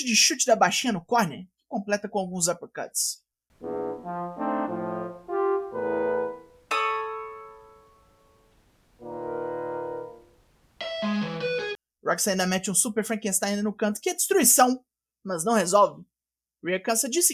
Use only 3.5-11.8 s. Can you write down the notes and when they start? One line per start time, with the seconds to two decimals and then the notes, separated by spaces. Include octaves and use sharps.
3.61 A#1 E2
4.04 F3
4.37 A3 C4 D4 D#4
4.68 A2 F3
5.29 F4 G4
5.72 E2 A2 A#4 B4
6.71 A4 C#5 B5 D#6
9.02 A#2 D#3 A#3 A#4 B4
10.81 E5
11.02 G#3
11.21 E3
11.41 B4
11.59 G#4